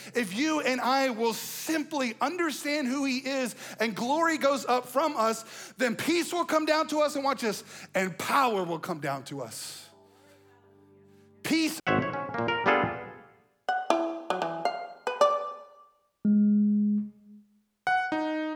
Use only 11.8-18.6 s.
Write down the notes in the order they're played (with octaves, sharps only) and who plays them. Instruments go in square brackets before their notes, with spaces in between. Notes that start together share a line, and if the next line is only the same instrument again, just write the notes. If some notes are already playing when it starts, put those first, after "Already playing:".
[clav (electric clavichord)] G#1 C5 C#5 E5 F#5
C#5
C#4
A#2 A#3
A#4
G3 B3 D4 F4 G#4 A4
[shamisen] F#5
E4
F#3
E3
F5
B4
D5
[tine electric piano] G#3
[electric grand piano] F#5
D#4